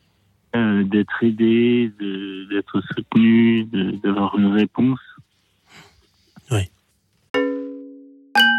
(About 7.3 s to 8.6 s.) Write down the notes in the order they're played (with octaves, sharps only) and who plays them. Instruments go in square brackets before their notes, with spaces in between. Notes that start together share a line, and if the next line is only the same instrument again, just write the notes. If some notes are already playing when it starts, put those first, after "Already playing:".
[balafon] C#4 G#4 B4
[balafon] A#3 [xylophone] G#5 G6 F#7